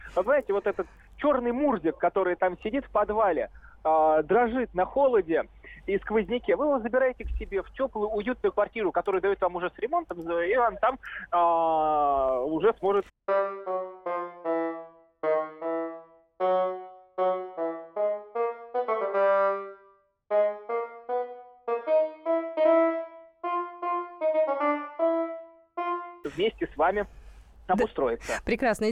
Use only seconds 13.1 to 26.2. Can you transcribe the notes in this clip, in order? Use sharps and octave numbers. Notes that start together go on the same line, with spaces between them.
G3
F#3
F3
E3
D#3
E3
F#3
F#3
E3
G#3
A#3
B3
A3
G3
G3
G#3
A#3
B3
A#3
D#4
E4
D#4
E4
F4
F4
D#4
D#4
C#4
D4
E4
F4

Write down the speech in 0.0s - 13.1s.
Вы знаете, вот этот черный мурзик, который там сидит в подвале, э, дрожит на холоде и сквозняке, вы его забираете к себе в теплую, уютную квартиру, которую дает вам уже с ремонтом, и он там э, уже сможет